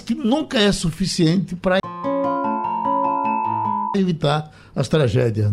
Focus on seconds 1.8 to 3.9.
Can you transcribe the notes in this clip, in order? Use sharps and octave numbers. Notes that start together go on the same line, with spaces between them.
F3 C6
C#4 B5
F4 B5
A3 A5
F3 A#5
C#4 B5
F4 A5
A3 A5
A2 A#5
G#3 B5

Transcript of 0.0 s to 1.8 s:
que nunca é suficiente para